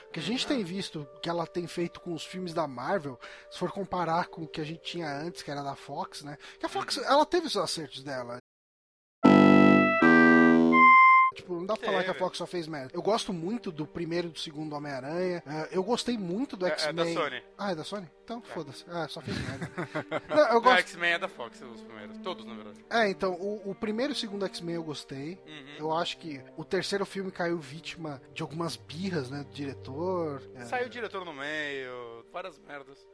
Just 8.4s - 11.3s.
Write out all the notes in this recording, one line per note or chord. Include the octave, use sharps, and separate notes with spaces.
G1 E5
E2 G4
C6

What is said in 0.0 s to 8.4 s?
O que a gente tem visto que ela tem feito com os filmes da Marvel, se for comparar com o que a gente tinha antes, que era da Fox, né? Que a Fox, ela teve os acertos dela.